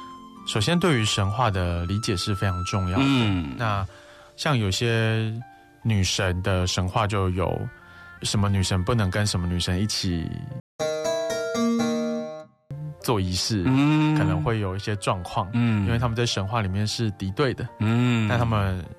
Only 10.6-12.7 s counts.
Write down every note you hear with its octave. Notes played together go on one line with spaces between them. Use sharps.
D#3
E4
A#4
A#3
D#3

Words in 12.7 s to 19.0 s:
做仪式，嗯，可能会有一些状况，嗯，因为他们在神话里面是敌对的，嗯，那他们